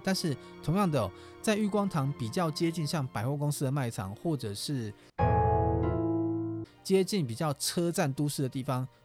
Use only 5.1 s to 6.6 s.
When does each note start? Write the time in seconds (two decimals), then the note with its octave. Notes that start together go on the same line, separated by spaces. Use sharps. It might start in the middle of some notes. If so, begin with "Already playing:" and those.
5.18 E1 E2 A2 G#5 G#6 D7
5.83 E4 F4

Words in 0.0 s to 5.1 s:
但是同样的，在玉光堂比较接近像百货公司的卖场，或者是